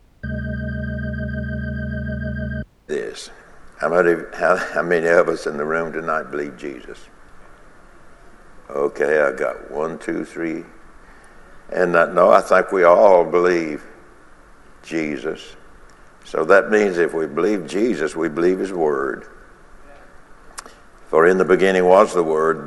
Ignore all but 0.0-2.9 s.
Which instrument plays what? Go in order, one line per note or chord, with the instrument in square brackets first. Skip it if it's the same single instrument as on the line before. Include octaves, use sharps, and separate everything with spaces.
[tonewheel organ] D2 C3 G3 A3 D#5 G6